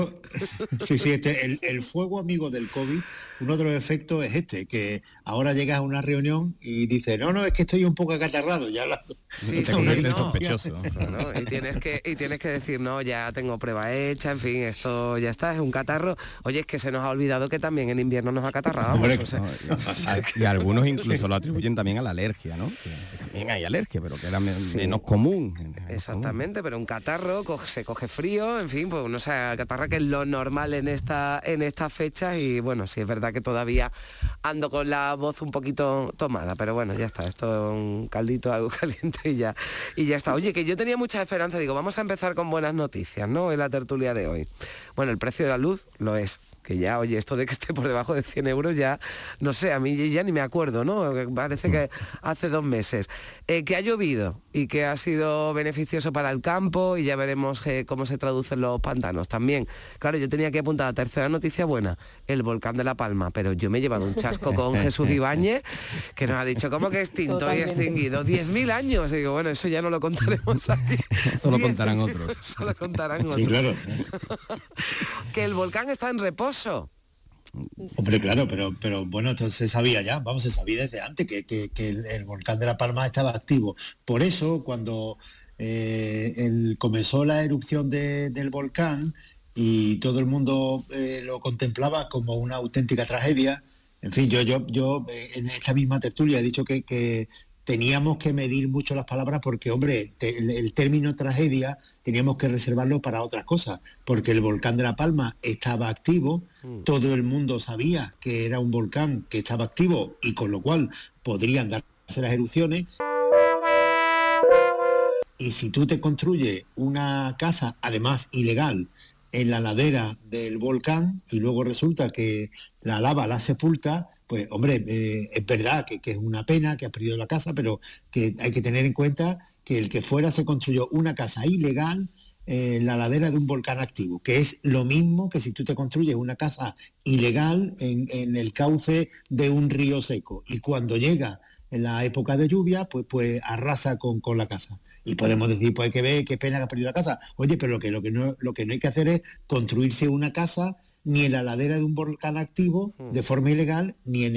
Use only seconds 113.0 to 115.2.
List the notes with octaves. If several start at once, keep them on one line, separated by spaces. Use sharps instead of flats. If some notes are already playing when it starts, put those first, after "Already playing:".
Already playing: D4 B4
E4 D5
E4
B4
F4 C5
F4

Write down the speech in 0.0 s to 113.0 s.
esto- sí, sí, este, el, el fuego amigo del COVID, uno de los efectos es este, que ahora llegas a una reunión y dices, no, no, es que estoy un poco acatarrado, ya la, Sí, sí, una no. distancia. ¿no? Y tienes que y tienes que decir, no, ya tengo prueba hecha, en fin, esto ya está, es un catarro. Oye, es que se nos ha olvidado que también en invierno nos acatarrábamos. Hombre, o sea, y algunos incluso lo atribuyen también a la alergia, ¿no? Que, también hay alergia, pero que era Sí. menos común. Exactamente, pero un catarro co- se coge frío, en fin, pues uno se acatarra que es lo normal en esta en estas fechas y bueno, sí es verdad que todavía ando con la voz un poquito tomada, pero bueno, ya está, esto es un caldito algo caliente y ya y ya está. Oye, que yo tenía mucha esperanza, digo, vamos a empezar con buenas noticias, ¿no? En la tertulia de hoy. Bueno, el precio de la luz lo es. Que ya, oye, esto de que esté por debajo de 100 euros ya, no sé, a mí ya ni me acuerdo, ¿no? Parece que hace dos meses. Eh, que ha llovido y que ha sido beneficioso para el campo y ya veremos eh, cómo se traducen los pantanos también. Claro, yo tenía que apuntar la tercera noticia buena, el volcán de La Palma, pero yo me he llevado un chasco con Jesús Ibáñez que nos ha dicho, ¿cómo que extinto Totalmente. y extinguido? 10.000 años. Y digo, bueno, eso ya no lo contaremos aquí. Eso lo contarán otros. Eso lo contarán otros. Sí, claro. que el volcán está en reposo. Hombre, claro, pero, pero bueno, esto se sabía ya, vamos, se sabía desde antes que, que- el, volcán de La Palma estaba activo. Por eso, cuando eh, el- comenzó la erupción de- del volcán y todo el mundo eh, lo contemplaba como una auténtica tragedia, en fin, yo, yo, yo eh, en esta misma tertulia he dicho que, que- teníamos que medir mucho las palabras porque, hombre, te- el, el término tragedia teníamos que reservarlo para otras cosas, porque el volcán de La Palma estaba activo, todo el mundo sabía que era un volcán que estaba activo y con lo cual podrían darse las erupciones,